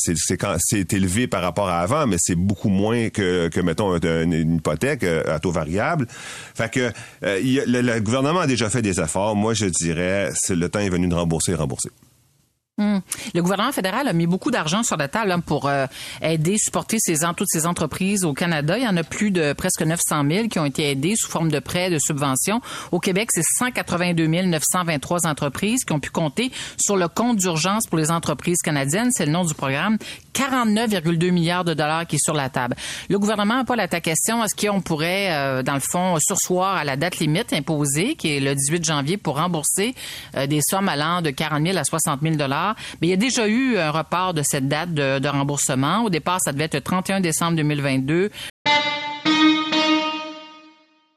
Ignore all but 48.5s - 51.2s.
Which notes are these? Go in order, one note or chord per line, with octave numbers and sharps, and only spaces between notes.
D4
D#4
D#4